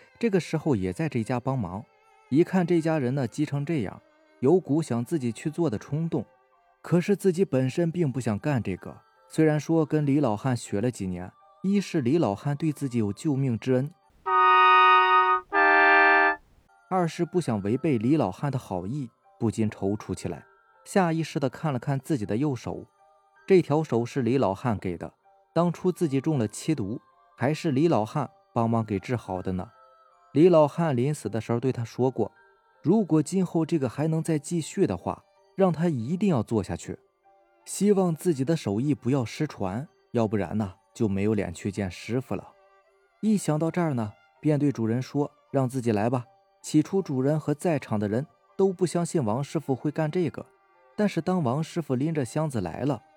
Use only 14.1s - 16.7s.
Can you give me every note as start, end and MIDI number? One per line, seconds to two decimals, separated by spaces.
14.28 15.36 66
14.28 15.36 82
14.28 15.36 87
15.54 16.30 63
15.54 16.30 67
15.54 16.30 77
15.54 16.30 81